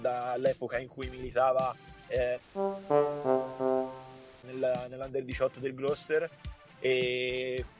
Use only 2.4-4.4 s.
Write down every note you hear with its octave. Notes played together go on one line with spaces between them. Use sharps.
G3
D3
C3
C3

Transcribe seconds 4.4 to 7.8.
nella, nell'Under 18 del Gloucester e